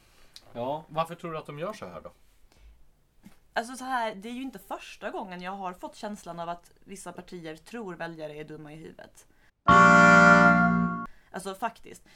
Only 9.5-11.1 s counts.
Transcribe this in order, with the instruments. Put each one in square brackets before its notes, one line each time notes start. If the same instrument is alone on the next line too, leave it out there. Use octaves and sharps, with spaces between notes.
[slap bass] A#1 [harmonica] G3 D4 [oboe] F5 [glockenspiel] C#6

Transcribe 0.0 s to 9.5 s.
Ja, varför tror du att de gör så här då? Alltså så här, det är ju inte första gången jag har fått känslan av att vissa partier tror väljare är dumma i huvudet.